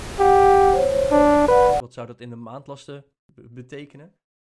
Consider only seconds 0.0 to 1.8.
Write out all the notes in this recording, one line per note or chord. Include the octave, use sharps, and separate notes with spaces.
G4 F#5
C5 C#5
D4
B4 D5 F#5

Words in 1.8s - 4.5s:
wat zou dat in de maandlasten be- betekenen?